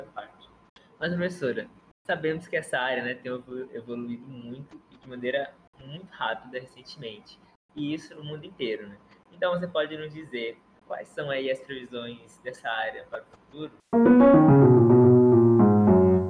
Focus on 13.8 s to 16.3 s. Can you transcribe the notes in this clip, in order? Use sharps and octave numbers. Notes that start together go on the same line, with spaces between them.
A#3
B3
C#4
D#3
C#3
B2
A#2
B2
B2
A#2
G#2
F#2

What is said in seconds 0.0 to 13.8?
parte. Mas, professora, sabemos que essa área né, tem evoluído muito e de maneira muito rápida recentemente. E isso no mundo inteiro, né? Então, você pode nos dizer quais são aí as previsões dessa área para o futuro?